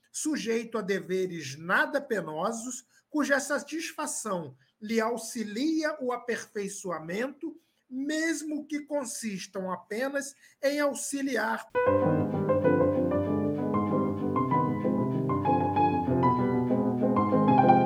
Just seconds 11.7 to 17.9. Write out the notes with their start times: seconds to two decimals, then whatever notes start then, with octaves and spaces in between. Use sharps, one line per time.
11.75 B4
11.86 G2 C5
12.02 D#3 G3 B3
12.17 G#2
12.33 D#3 G3
12.49 G2 C5
12.64 D3 F3 C4 B4
12.80 G2 C5
12.95 F3 C4
13.11 G2 D5
13.26 D3 G#3
13.43 D3
13.58 G#3 B3
13.74 G#2 C6
13.89 D#3 G3 C4
14.05 G2
14.20 D3 G3 B3
14.36 C3 C6
14.51 D#3 B3 B5
14.67 G#2
14.83 F3 G#3 C4
14.98 C3
15.14 D#3 G3
15.29 G2 C6
15.45 D3 F3 C4 G#5
15.60 G2 G#5
15.76 D3 F3 G#5
15.92 F2
16.07 C3 F3
16.23 B2 B5
16.38 G3 B3
16.54 B2
16.70 G#3 C4
16.85 B2
17.01 G#3 C4
17.16 G#2 C6
17.32 D#3 G#3 C4
17.48 C3 G#5
17.58 G5
17.63 F3 G#3 C4
17.68 G5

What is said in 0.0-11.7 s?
sujeito a deveres nada penosos, cuja satisfação lhe auxilia o aperfeiçoamento, mesmo que consistam apenas em auxiliar